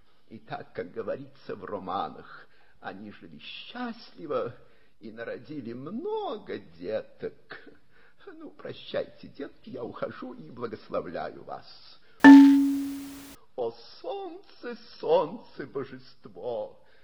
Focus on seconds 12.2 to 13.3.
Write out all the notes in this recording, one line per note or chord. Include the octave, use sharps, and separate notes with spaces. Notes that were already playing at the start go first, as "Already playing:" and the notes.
C#4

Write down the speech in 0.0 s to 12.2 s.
И так, как говорится в романах, они жили счастливо и народили много деток. Ну, прощайте, детки, я ухожу и благословляю вас.